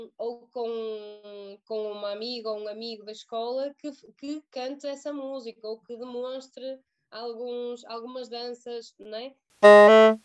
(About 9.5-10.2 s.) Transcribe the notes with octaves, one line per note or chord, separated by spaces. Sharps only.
G#3
A3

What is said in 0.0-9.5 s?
ou com, com uma amiga ou um amigo da escola que, que cante essa música ou que demonstre alguns, algumas danças, não é?